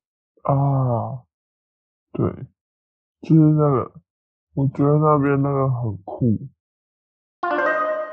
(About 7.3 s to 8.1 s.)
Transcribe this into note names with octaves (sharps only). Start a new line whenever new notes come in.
F4
D4
C5
D#5